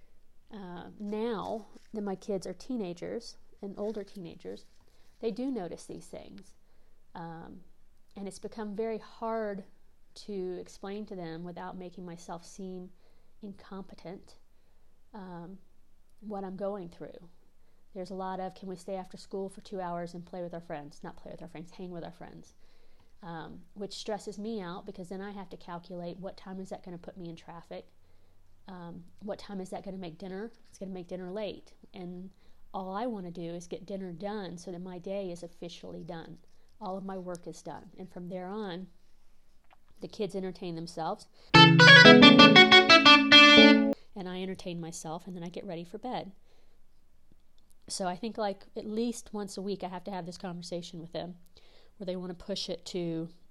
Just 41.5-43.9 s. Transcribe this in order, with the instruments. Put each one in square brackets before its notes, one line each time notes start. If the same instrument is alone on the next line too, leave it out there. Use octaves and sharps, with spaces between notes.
[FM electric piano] C#3 E3 [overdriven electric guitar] A4
[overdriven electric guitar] B4
C#5
B4
[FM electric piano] G#3 B3 [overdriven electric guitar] E4
[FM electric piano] A3 C#4 [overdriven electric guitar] D4
[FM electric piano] A3 C#4 [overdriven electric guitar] D4
[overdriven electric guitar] F#4
F#4
E4
D4
D4
[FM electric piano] A3 C#4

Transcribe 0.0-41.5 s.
Uh, now that my kids are teenagers and older teenagers, they do notice these things. Um, and it's become very hard to explain to them without making myself seem incompetent um, what I'm going through. There's a lot of can we stay after school for two hours and play with our friends? Not play with our friends, hang with our friends. Um, which stresses me out because then I have to calculate what time is that going to put me in traffic? Um, what time is that going to make dinner? It's going to make dinner late. And all I want to do is get dinner done so that my day is officially done. All of my work is done. And from there on, the kids entertain themselves,